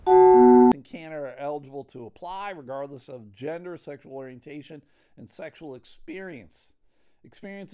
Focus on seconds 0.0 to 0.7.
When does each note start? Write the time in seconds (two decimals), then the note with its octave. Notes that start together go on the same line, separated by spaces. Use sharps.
0.07 F#4 F#5 A5
0.34 B3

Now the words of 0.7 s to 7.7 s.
and Canada are eligible to apply, regardless of gender, sexual orientation, and sexual experience. Experience